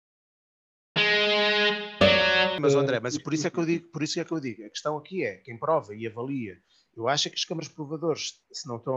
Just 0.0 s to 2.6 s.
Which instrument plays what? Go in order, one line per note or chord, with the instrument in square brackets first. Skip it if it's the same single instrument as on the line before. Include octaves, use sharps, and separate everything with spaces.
[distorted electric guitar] G#3
[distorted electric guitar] F#3 [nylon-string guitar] D5